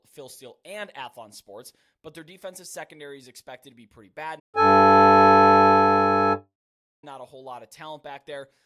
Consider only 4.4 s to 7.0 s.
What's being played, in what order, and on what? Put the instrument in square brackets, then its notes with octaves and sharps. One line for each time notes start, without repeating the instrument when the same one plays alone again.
[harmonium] G2 A4 G#5